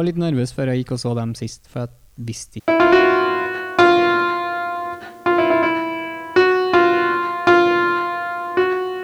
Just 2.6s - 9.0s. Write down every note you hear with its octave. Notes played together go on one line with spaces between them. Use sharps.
E4
F4
F#4
F4
F4
E4
E4
E4
F#4
F4
F4
F#4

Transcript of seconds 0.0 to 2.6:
litt nervøs før jeg gikk og så dem sist, for jeg visste